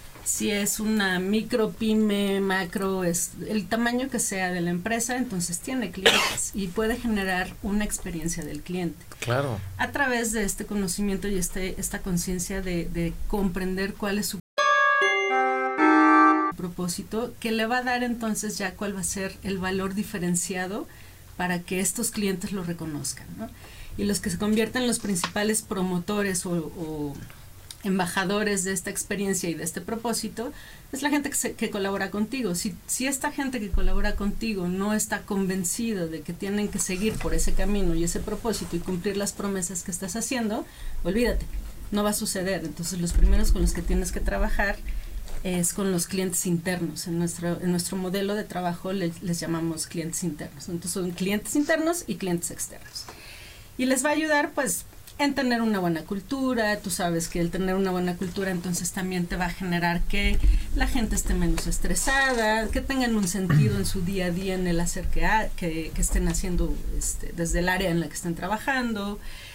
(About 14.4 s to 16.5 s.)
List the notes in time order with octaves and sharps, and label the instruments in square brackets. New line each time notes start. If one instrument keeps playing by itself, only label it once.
[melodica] C#5 [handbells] D5 C#6 D6
[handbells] G4 C7
[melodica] C4 G5
[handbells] D#4 F#4 [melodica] G4 A4 D6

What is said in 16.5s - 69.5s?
propósito, que le va a dar entonces ya cuál va a ser el valor diferenciado para que estos clientes lo reconozcan. ¿no? Y los que se convierten en los principales promotores o embajadores de esta experiencia y de este propósito, es la gente que, colabora contigo. Si, si esta gente que colabora contigo no está convencido de que tienen que seguir por ese camino y ese propósito y cumplir las promesas que estás haciendo, olvídate, no va a suceder. Entonces los primeros con los que tienes que trabajar es con los clientes internos. En nuestro, en nuestro modelo de trabajo les llamamos clientes internos. Entonces son clientes internos y clientes externos. Y les va a ayudar pues en tener una buena cultura, tú sabes que el tener una buena cultura entonces también te va a generar que la gente esté menos estresada, que tengan un sentido en su día a día en el hacer que, que, estén haciendo este, desde el área en la que estén trabajando,